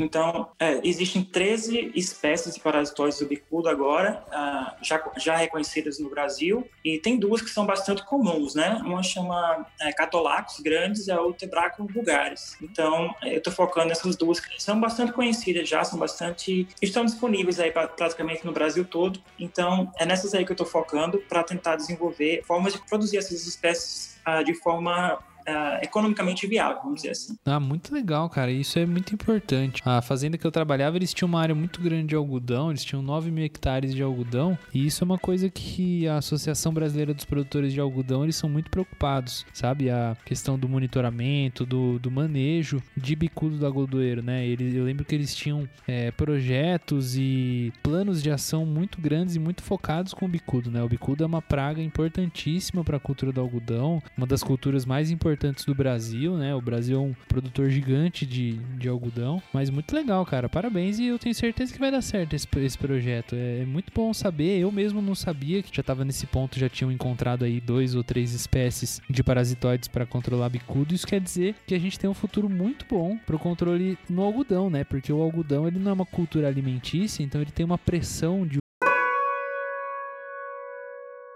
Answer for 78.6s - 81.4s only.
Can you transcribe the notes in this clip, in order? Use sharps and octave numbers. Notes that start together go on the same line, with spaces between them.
B4 C#5